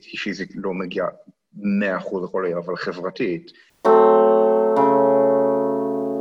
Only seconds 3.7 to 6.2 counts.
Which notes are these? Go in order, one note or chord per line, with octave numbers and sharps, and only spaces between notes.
F#3 A3 C4
C#3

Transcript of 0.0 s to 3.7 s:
היא פיזית לא מגיעה 100% לכל העיר, אבל חברתית,